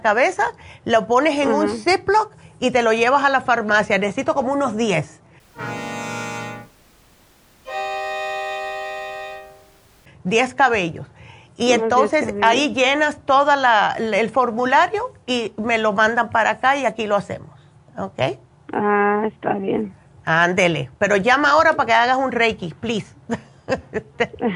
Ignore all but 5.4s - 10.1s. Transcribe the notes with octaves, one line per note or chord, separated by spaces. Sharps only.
A#2 C#3 E3 G#3 D4 A#4
G4 C5 D#5